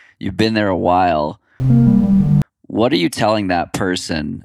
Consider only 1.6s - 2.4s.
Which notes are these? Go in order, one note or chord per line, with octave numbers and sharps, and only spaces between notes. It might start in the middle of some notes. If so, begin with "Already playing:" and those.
Already playing: C3
A#3
G3
G3
D3